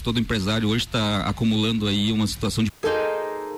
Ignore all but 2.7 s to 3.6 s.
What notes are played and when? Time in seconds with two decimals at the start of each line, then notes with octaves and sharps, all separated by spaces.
2.83 A#3 D#4 G#4 A4 C5 D#5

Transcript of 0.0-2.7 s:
todo empresário hoje está acumulando aí uma situação de